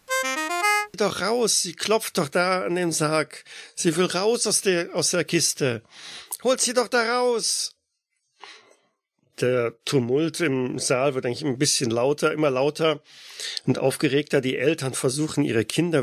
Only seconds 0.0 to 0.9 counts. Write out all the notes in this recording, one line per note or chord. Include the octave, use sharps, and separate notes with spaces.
C5
C4
D#4
F4
G#4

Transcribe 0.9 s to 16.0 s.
doch raus, sie klopft doch da an den Sarg, sie will raus aus der, aus der Kiste, holt sie doch da raus. Der Tumult im Saal wird eigentlich ein bisschen lauter, immer lauter und aufgeregter. Die Eltern versuchen, ihre Kinder